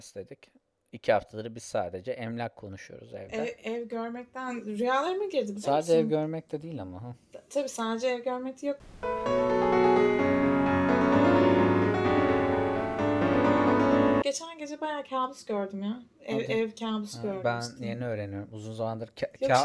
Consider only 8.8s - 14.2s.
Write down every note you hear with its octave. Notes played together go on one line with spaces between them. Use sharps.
A3 B4
B2 C#5
A4
F#3 A4
G#4
B2 F#4
G#4
G#3 G#4
F#2 C#4
C#3
F#2
A3 B3
C#4
G#2 D4
F4
F#3
G#2
G#3
F#4
F2 D4
C#4
D3
F2
A3
G#2 D4
F3 C#4
B3
G#2 D4
C#4
A3 B3
C#4
A2 D4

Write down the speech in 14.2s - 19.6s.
Geçen gece bayağı kabus gördüm ya. Ev, Hadi. ev kabus Ha, gördüm. Ben işte. yeni öğreniyorum. Uzun zamandır ka- Yok ka-